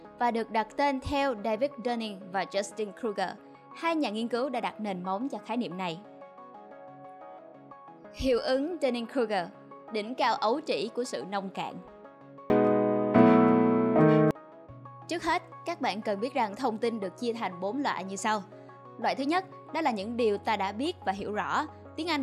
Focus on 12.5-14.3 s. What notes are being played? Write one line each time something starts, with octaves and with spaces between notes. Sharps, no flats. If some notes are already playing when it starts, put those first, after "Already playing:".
Already playing: B2 G#3 B3 D#4
B2 F#3 A3 E4
D#3 A3 D#4